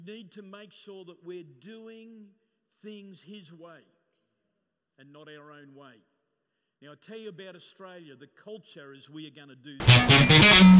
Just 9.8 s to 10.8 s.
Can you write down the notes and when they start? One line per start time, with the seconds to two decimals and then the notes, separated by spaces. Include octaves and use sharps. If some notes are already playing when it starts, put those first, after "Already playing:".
9.88 B2
10.10 C#3
10.30 D#3
10.42 G#3
10.51 F#3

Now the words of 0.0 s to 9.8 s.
need to make sure that we're doing things His way and not our own way. Now, I tell you about Australia, the culture is we are going to do